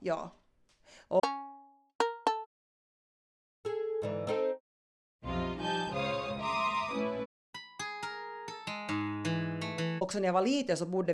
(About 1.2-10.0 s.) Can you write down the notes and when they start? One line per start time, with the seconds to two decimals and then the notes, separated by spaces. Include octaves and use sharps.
1.23 C#4
2.00 A#4
2.27 A4
3.65 G#4 A4
4.02 G#2 D3 E3
4.27 C4 D#4 A4
5.24 B1 F2 C3 F4 D#5
5.59 F3 G3 D#4 G#5 A5 G6
5.93 C#2 C#3 C5 C#5 F5 D#6
6.40 E5 A#5 C6 D6 D#6
6.93 A3 C#4 E4 B4
7.54 B5
7.79 G#4
8.03 A#4
8.48 A4
8.67 G#3
8.89 G#2
9.25 E3
9.61 A3
9.78 E3